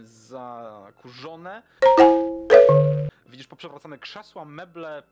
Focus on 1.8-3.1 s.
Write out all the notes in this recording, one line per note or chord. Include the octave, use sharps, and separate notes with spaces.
C5 A#5
E4 C5 F#5 G#5
A4 B4 C#5 E5
D3